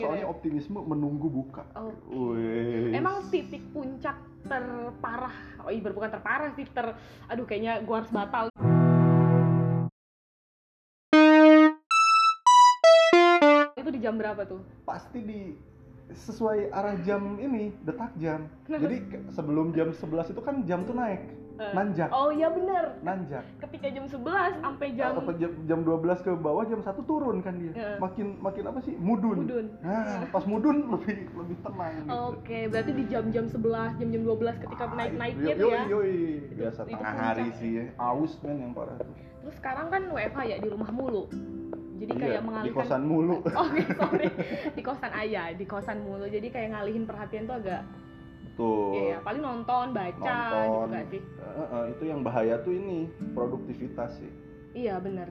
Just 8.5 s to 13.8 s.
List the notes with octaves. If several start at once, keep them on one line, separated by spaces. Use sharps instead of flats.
B2 E3
D#4
E6
B5
E5
F4
D4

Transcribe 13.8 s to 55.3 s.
itu di jam berapa tuh? pasti di sesuai arah jam ini, detak jam. Jadi sebelum jam 11 itu kan jam tuh naik, Eh, nanjak, Oh iya bener, nanjak. ketika jam 11 sampai jam Apa jam, jam 12 ke bawah jam 1 turun kan dia. Heeh. Makin makin apa sih? Mudun. Mudun. Nah, pas mudun lebih lebih tenang gitu. Oke, berarti di jam-jam 11, jam-jam 12 ketika Ah, naik-naiknya yoi, tuh ya. Yoi, yoi. Biasa itu tengah puncak hari sih ya. Aus men yang parah tuh. Terus sekarang kan WFH ya di rumah mulu. Jadi Iya, kayak di mengalihkan kosan mulu. Oke, sorry. Di kosan ayah, di kosan mulu. Jadi kayak ngalihin perhatian tuh agak Tuh. ya, ya, paling nonton, baca gitu nonton. gak sih? Eh, eh, itu yang bahaya tuh ini produktivitas sih. Iya benar.